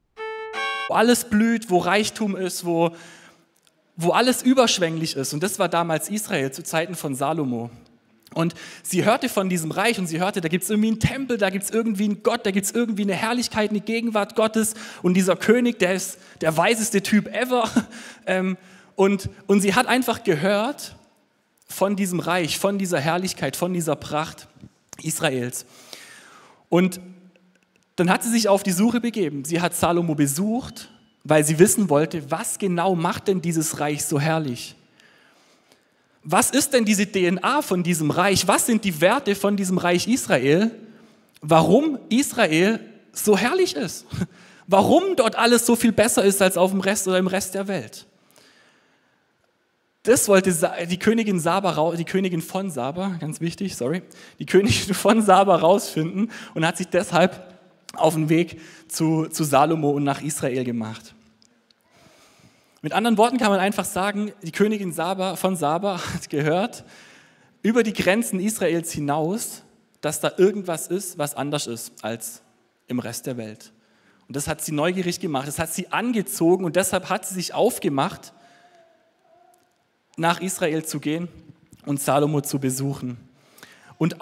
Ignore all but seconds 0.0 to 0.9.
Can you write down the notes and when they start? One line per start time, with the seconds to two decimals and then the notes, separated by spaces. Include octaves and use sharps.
0.17 A4
0.53 C#5 G5